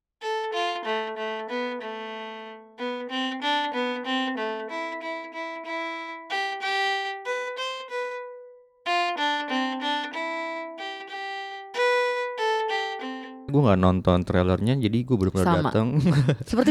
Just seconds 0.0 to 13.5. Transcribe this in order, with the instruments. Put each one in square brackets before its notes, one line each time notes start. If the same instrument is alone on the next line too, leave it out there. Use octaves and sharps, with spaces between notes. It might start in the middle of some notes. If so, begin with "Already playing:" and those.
[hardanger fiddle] A4
F4
A3
A3
B3
A3
B3
C4
D4
B3
C4
A3
E4
E4
E4
E4
G4
G4
B4
C5
B4
F4
D4
C4
D4
E4
G4
G4
B4
A4
G4
C4